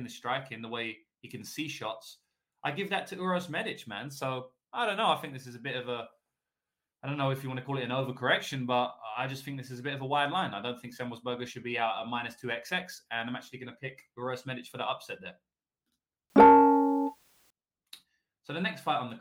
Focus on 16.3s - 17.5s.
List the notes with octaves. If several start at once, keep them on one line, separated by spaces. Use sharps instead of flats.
C#4 A#4 A5